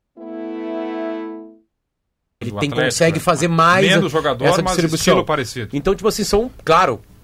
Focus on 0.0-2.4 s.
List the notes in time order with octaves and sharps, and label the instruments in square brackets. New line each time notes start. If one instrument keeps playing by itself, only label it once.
[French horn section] A3 B3 E4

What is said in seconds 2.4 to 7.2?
Ele tem, Atlético, consegue né? fazer mais. Menos jogador, essa mas estilo parecido. Então, tipo assim, são, claro,